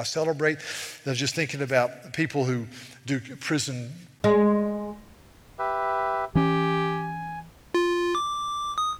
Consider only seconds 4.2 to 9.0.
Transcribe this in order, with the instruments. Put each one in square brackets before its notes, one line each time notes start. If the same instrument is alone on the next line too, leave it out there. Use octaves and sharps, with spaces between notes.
[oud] G#3
[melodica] G4 B4 E5
[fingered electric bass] E3 C#4 [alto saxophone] G4 [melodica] G#5
[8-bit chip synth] F4
D6
D#6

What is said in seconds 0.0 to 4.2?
celebrate, I was just thinking about people who do prison